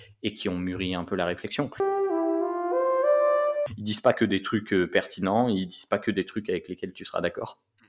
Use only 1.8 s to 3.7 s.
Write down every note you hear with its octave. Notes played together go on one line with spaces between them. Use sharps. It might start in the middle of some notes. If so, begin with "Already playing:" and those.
Already playing: G4
E4
F4
C5
D5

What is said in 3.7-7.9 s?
Ils disent pas que des trucs euh, pertinents, ils disent pas que des trucs avec lesquels tu seras d'accord.